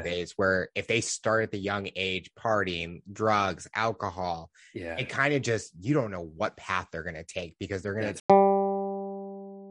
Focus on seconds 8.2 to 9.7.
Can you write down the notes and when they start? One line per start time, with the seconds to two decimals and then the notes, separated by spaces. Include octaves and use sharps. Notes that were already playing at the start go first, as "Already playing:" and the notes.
8.30 G3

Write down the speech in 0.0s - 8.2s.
days, where if they start at the young age partying, drugs, alcohol, yeah, it kind of just you don't know what path they're going to take because they're going to